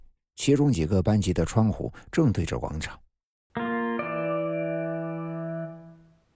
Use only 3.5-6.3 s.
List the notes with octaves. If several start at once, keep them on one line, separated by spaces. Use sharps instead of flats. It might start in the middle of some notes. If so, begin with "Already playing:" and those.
A#3 F4
E3 D5